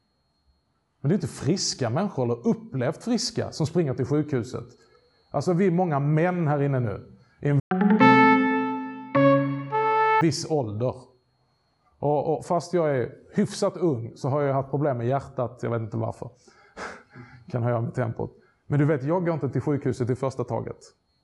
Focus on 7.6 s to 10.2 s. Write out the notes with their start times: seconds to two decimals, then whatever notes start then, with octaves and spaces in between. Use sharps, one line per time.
7.71 F#3
7.81 G#3
7.90 A3
8.00 C3 C4 A4
9.15 C#3 C#4 C#5
9.73 A4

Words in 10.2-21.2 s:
viss ålder. Och, och fast jag är hyfsat ung så har jag haft problem med hjärtat, jag vet inte varför. kan höja med tempot. Men du vet, jag går inte till sjukhuset i första taget.